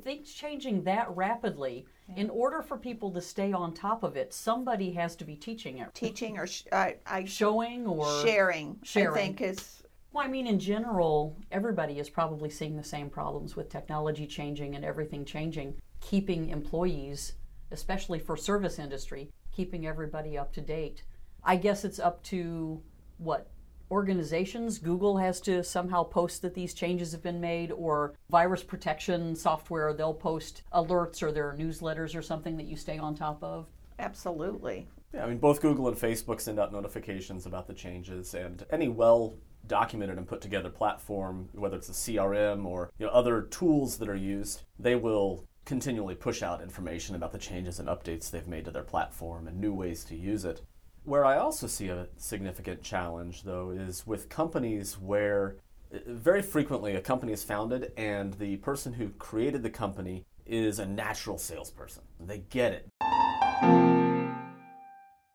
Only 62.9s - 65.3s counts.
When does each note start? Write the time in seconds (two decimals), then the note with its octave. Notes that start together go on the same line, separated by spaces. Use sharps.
63.01 A5
63.12 A#5
63.20 A5
63.42 G5
63.61 C3 F3 A#3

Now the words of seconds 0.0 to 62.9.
things changing that rapidly, in order for people to stay on top of it, somebody has to be teaching it. Teaching or sh- I, I Showing or sharing, Sharing. I think is Well, I mean, in general, everybody is probably seeing the same problems with technology changing and everything changing. Keeping employees, especially for service industry, keeping everybody up to date. I guess it's up to what organizations. Google has to somehow post that these changes have been made, or virus protection software. They'll post alerts or their newsletters or something that you stay on top of. absolutely. Yeah, I mean, both Google and Facebook send out notifications about the changes, and any well documented and put together platform, whether it's a CRM or you know, other tools that are used, they will continually push out information about the changes and updates they've made to their platform and new ways to use it. Where I also see a significant challenge, though, is with companies where uh, very frequently a company is founded and the person who created the company is a natural salesperson. They get it,